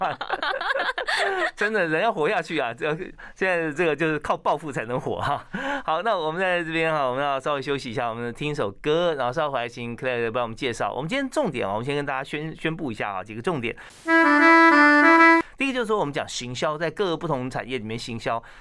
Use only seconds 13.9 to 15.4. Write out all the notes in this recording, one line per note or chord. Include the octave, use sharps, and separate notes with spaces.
E4
D4
E4
D4
E4
E4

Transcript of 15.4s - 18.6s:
第一个就是说，我们讲行销，在各个不同产业里面行销。